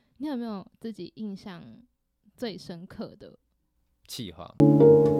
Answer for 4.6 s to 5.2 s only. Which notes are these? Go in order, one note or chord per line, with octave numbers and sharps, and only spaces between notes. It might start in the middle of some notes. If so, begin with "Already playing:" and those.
Already playing: D3 A3 C#4 E4
A#4